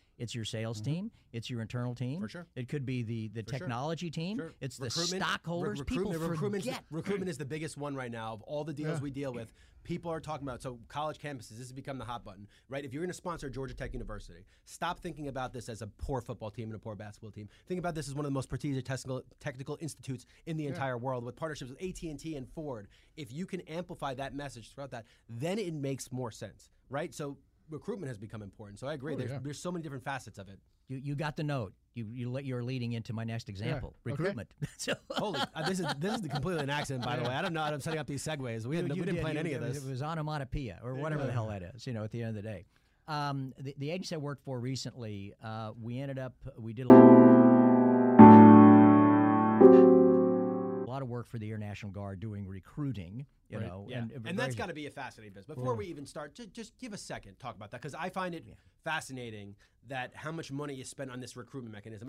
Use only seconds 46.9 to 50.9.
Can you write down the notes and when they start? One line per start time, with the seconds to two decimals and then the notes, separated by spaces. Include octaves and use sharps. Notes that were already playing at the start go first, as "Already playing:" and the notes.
Already playing: B2 A3 C4 E4 G4
48.19 A2 F#3 A3 D4
49.61 F#3 C4 G4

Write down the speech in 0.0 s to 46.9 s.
It's your sales team, it's your internal team. Mm-hmm. For sure. It could be the the technology team, Sure. it's the Recruitment- stockholders. re- People recruitment, recruitment's the- forget. recruitment is the biggest one right now of all the deals we deal with. People are talking about so college campuses. This has become the hot button, right? If you're going to sponsor Georgia Tech University, stop thinking about this as a poor football team and a poor basketball team. Think about this as one of the most prestigious technical, technical institutes in the entire world with partnerships with AT and T and Ford. If you can amplify that message throughout that, then it makes more sense, right? So recruitment has become important. So I agree. there's, yeah. there's so many different facets of it. You you got the note. You you let you're leading into my next example. okay. Recruitment. so Holy, uh, this is this is completely an accident, by the way. I don't know how I'm setting up these segues. We, hadn't, You we didn't did. plan You- any of this. It was onomatopoeia or whatever the hell that is. You know, at the end of the day. Um, the, the agency I worked for recently, uh, we ended up we did a